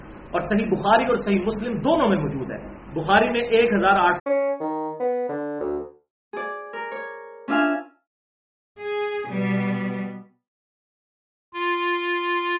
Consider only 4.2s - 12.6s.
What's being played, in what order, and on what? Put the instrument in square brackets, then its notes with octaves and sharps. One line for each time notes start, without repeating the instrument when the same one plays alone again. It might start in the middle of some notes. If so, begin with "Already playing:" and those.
[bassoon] C#4
D#3
B3
D3
D2
[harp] G#4 D5
A#4
C#5
C#4 D4 F4 E5 F5 G#5
[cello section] G#4
B2 G3 B3
[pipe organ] F4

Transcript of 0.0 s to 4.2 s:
اور صحیح بخاری اور صحیح مسلم دونوں میں موجود ہے۔ بخاری میں ایک ہزار آٹھ